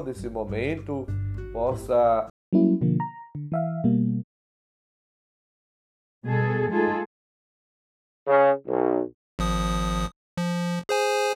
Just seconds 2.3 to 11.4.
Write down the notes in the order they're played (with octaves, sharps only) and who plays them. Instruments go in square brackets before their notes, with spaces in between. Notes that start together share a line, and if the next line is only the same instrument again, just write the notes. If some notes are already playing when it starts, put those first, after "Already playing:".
[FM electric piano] F#3 G3 A#3 C#4 E4
B2 D3 F3 A#3
A#5
D3
E3 E5 F5
B2 G3 A#3
[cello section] B2 G3 B3 G#4 A4
G#3 A3 D#4 F4 G#4 A4
[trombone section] C#3
B1
[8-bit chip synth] G#1 F3 D#6
F3
G#4 C5 G#5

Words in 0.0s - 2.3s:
desse momento possa